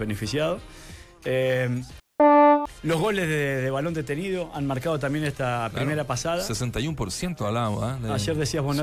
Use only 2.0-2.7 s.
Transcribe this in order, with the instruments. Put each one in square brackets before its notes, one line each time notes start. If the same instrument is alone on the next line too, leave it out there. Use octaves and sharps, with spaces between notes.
[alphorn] D4